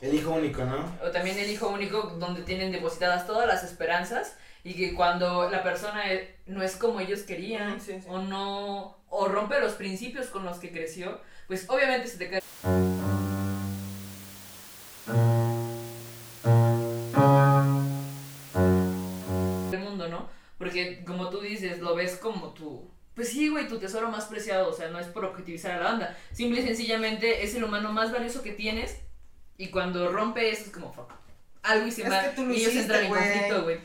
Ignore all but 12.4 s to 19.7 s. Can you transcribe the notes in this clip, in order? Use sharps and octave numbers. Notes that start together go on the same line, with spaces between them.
F#2
G2
A#2
A#2
C#3
F#2
F#2